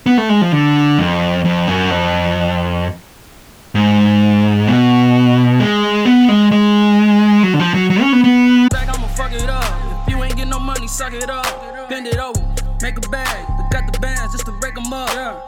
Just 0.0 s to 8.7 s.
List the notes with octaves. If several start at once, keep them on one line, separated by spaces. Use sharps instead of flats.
B3
A3
G#3
F3
D3
F2
F2
F#2
F2
G#2
B2
G#3
B3
G#3
G#3
F#3
D3
F3
F#3
F#3
C#4
B3
B3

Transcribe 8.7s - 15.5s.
back, I'ma fuck it up. If you ain't get no money, suck it up. Bend it over, make a bag. We got the bands just to break them up. Yeah.